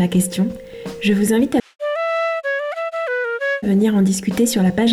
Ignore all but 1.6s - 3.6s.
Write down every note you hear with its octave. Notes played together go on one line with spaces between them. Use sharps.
D5
E5
C#5
D5
F#5
E5
E5
B4
A#4
C#5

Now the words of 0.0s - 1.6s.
la question, je vous invite à